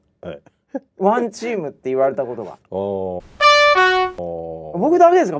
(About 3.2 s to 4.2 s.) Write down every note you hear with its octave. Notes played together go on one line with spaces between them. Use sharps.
D5
F#4